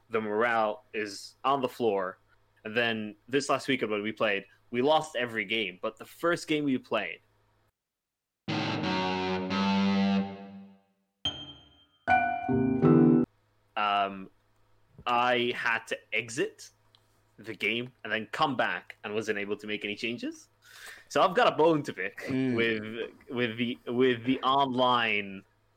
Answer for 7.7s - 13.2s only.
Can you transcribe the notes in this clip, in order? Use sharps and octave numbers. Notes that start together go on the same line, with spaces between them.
A2 D#3
F#2
G2
G7
F5 F#5 F#6 D7
D#2 C3
D3 E3 B3 G4 E6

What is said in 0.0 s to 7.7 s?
The morale is on the floor. And then this last weekend when we played, we lost every game. But the first game we played,